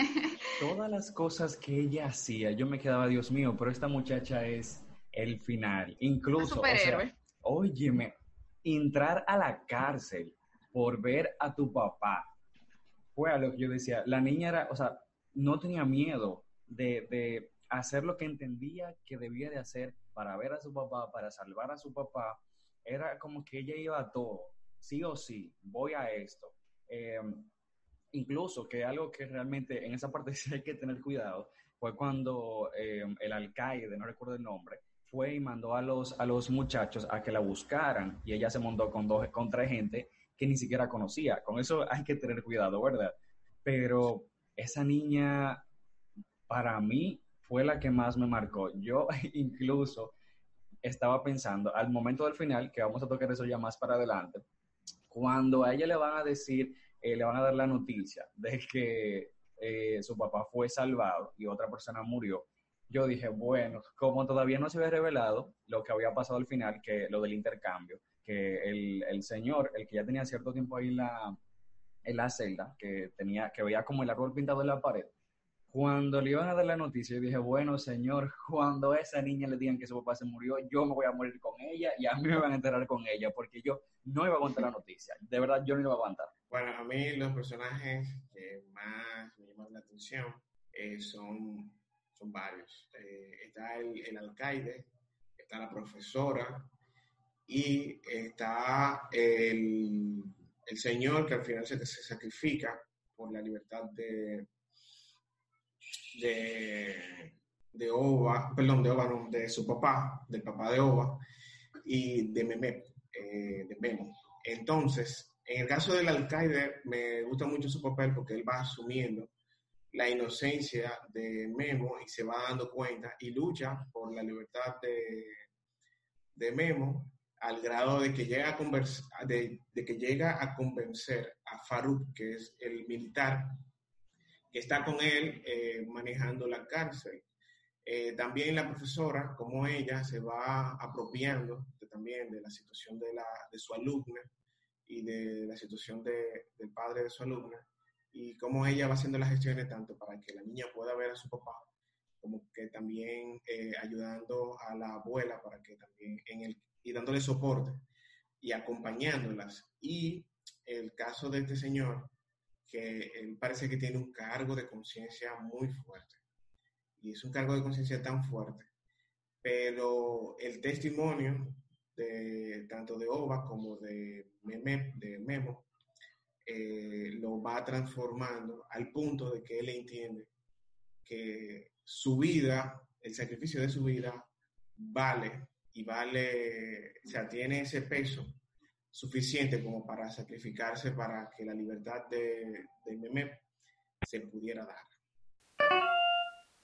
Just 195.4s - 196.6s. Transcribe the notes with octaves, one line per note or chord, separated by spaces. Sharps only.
D5
F#4
F5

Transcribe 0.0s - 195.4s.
todas las cosas que ella hacía, yo me quedaba, Dios mío, pero esta muchacha es el final. Incluso. O óyeme, entrar a la cárcel por ver a tu papá, fue a lo que yo decía, la niña era, o sea, no tenía miedo de, de hacer lo que entendía que debía de hacer para ver a su papá, para salvar a su papá, era como que ella iba a todo, sí o sí, voy a esto. Em, incluso que algo que realmente en esa parte hay que tener cuidado, fue cuando em, el alcaide, no recuerdo el nombre, fue y mandó a los, a los muchachos a que la buscaran y ella se montó con, dos, tres gente que ni siquiera conocía. Con eso hay que tener cuidado, ¿verdad? Pero esa niña, para mí, fue la que más me marcó. Yo incluso estaba pensando al momento del final, que vamos a tocar eso ya más para adelante, cuando a ella le van a decir, eh, le van a dar la noticia de que eh, su papá fue salvado y otra persona murió, yo dije, bueno, como todavía no se había revelado lo que había pasado al final, que lo del intercambio, que el, el señor, el que ya tenía cierto tiempo ahí en la, en la celda, que, tenía, que veía como el árbol pintado en la pared, cuando le iban a dar la noticia, yo dije, bueno, señor, cuando a esa niña le digan que su papá se murió, yo me voy a morir con ella y a mí me van a enterar con ella, porque yo no iba a aguantar la noticia. De verdad, yo no iba a aguantar. Bueno, a mí los personajes que más me llaman la atención eh, son, son varios. Eh, está el, alcaide, está la profesora y está el, el señor que al final se, se sacrifica por la libertad de de, de perdón, de Ova, no, de su papá, del papá de Ova y de Meme, eh, de Memo. Entonces, en el caso del alcaide, me gusta mucho su papel porque él va asumiendo la inocencia de Memo y se va dando cuenta y lucha por la libertad de, de Memo al grado de que llega a, de, de que llega a convencer a Farouk, que es el militar que está con él eh, manejando la cárcel. Eh, también la profesora, como ella, se va apropiando también de la situación de, la, de su alumna y de la situación de, del padre de su alumna y cómo ella va haciendo las gestiones tanto para que la niña pueda ver a su papá como que también eh, ayudando a la abuela para que también en el y dándole soporte y acompañándolas y el caso de este señor que él parece que tiene un cargo de conciencia muy fuerte. Y es un cargo de conciencia tan fuerte. Pero el testimonio de tanto de Oba como de, Meme, de Memo eh, lo va transformando al punto de que él entiende que su vida, el sacrificio de su vida, vale y vale, o sea, tiene ese peso suficiente como para sacrificarse para que la libertad de, de Meme se pudiera dar.